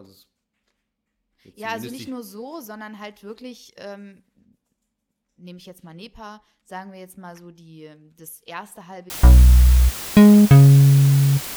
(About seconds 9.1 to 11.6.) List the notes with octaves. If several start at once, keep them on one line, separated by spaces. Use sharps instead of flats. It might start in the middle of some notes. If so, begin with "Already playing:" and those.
B1
G#3
C#3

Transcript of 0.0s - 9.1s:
Also es jetzt Ja, also nicht nur so, sondern halt wirklich, ähm, nehme ich jetzt mal Nepa, sagen wir jetzt mal so, die, ähm, das erste halbe